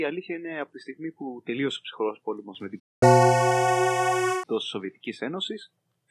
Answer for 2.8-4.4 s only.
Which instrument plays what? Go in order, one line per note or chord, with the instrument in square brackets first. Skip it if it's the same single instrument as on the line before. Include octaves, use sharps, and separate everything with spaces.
[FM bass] B2 [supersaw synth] F#4 [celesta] C5 F5 A5